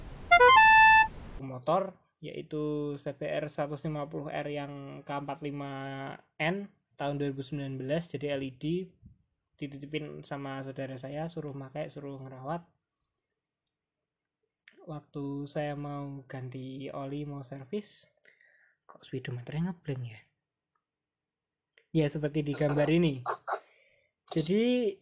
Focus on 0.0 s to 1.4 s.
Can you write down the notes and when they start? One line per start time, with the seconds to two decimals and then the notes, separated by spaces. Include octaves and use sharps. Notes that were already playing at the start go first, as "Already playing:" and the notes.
0.32 F5
0.40 B4
0.48 C6
0.56 A5